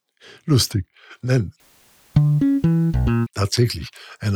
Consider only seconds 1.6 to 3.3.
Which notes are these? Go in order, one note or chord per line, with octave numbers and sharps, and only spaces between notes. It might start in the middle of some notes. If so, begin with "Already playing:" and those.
D3
C#4
E3
B1
A#2